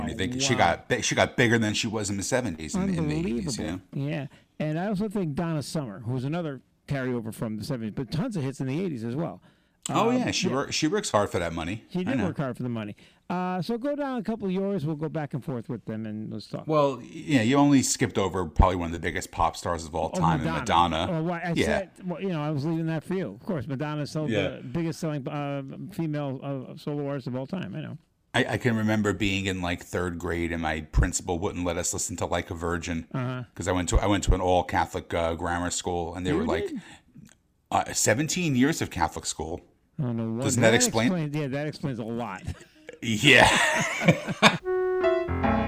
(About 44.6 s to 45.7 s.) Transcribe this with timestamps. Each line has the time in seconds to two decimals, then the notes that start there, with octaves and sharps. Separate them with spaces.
44.64 F#4
45.01 F4 E5
45.28 F1
45.43 B1 F#2 A3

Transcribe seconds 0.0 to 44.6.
When you Wow, think she got she got bigger than she was in the seventies and in the eighties. Unbelievable. You know? Yeah, and I also think Donna Summer, who was another carryover from the '70s, but tons of hits in the '80s as well. Oh Um, yeah, she work, she works hard for that money. She did work hard for the money. Uh, so go down a couple of yours. We'll go back and forth with them, and let's talk. Well, yeah, you only skipped over probably one of the biggest pop stars of all Oh, time, and Madonna. Oh, why, I yeah, said, well, you know, I was leaving that for you. Of course, Madonna sold Yeah. the biggest selling uh, female uh, solo artist of all time. I know. I, I can remember being in like third grade, and my principal wouldn't let us listen to "Like a Virgin" because I went to I went to an all Catholic uh, grammar school, and they were Uh-huh. Like uh, seventeen years of Catholic school. I don't know what- Doesn't that explain- explains- yeah, that explains a lot. Yeah,